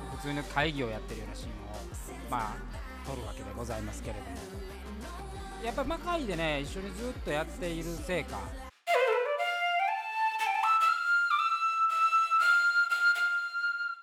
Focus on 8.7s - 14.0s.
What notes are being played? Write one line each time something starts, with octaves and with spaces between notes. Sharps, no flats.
F5
B4
C5
A4
B4
D5
F5
G5
A5
A5
G5
A5
E6
E6
F6
D6
E6
E6
F6
F6
F6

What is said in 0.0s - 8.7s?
普通の会議をやってるようなシーンをまあ撮るわけでございますけれども。やっぱり魔界でね一緒にずっとやっているせいか